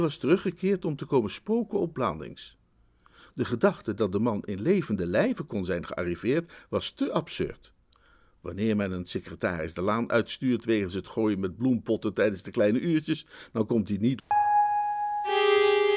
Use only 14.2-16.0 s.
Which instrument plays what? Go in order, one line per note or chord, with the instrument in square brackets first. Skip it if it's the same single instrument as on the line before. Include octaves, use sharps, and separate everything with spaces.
[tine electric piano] G#5
[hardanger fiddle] G4 G#4